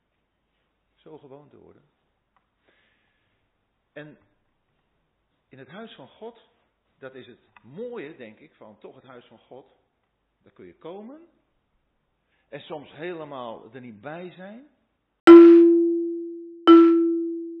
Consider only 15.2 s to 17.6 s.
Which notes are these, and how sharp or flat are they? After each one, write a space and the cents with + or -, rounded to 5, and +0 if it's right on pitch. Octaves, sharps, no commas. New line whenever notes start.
E4 +45
E4 +25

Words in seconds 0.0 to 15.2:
Zo gewoon te worden. En in het huis van God, dat is het mooie, denk ik, van toch het huis van God. Daar kun je komen. En soms helemaal er niet bij zijn.